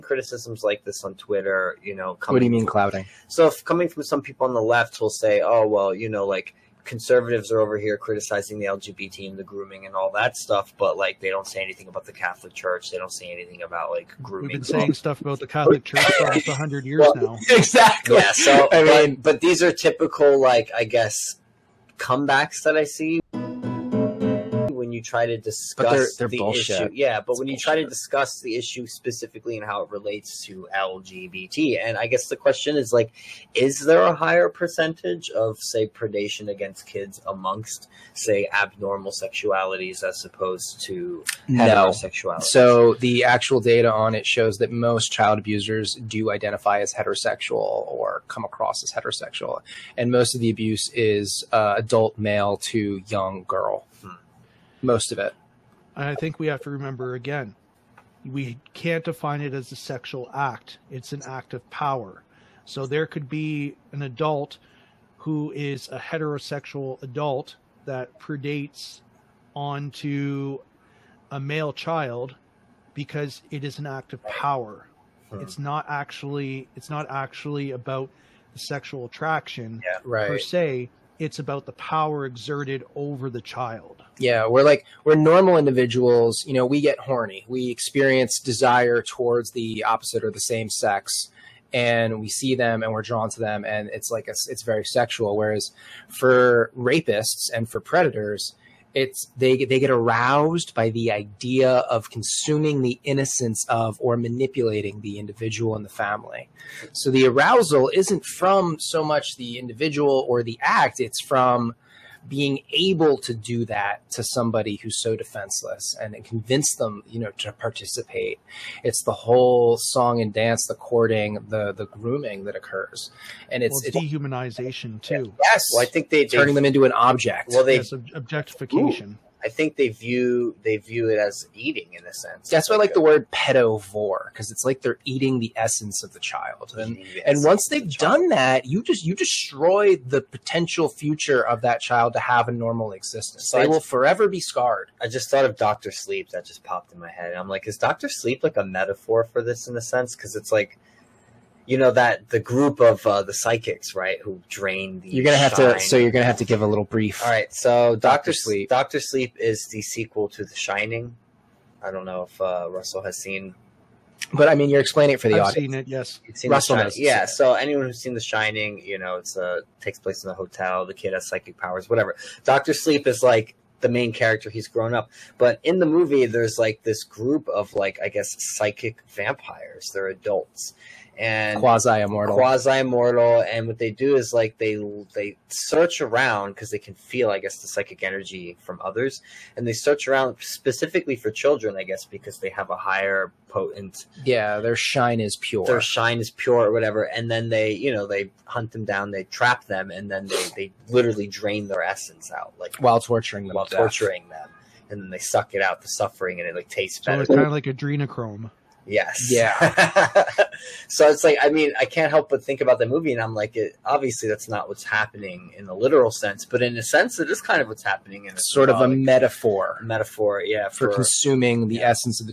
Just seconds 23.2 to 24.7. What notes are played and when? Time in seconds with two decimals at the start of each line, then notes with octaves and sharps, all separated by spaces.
23.33 B2 B3 E4 B4
23.62 B2 B3 E4 B4
23.92 B2 A3 C4
24.20 B2 A3 C4
24.52 B2 A3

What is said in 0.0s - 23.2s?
criticisms like this on Twitter. You know, what do you mean from, clouding? So, if coming from some people on the left will say, "Oh, well, you know, like." Conservatives are over here criticizing the LGBT and the grooming and all that stuff, but like they don't say anything about the Catholic Church. They don't say anything about like grooming. We've been saying stuff about the Catholic Church for almost hundred years well, now. Exactly. Yeah. So I mean, but, but these are typical, like I guess, comebacks that I see